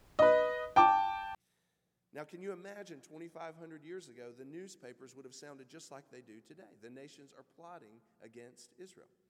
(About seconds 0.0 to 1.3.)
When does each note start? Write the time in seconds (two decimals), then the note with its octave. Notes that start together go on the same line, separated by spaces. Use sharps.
0.19 B4 D#5
0.76 G5 A5 D6